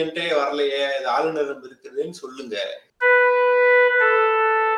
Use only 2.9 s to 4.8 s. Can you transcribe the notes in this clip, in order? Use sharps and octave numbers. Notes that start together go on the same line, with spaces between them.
B4
A4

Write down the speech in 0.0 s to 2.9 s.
என்கிட்டே வரலையே இது ஆளுநரிடம் இருக்குதுன்னு சொல்லுங்க.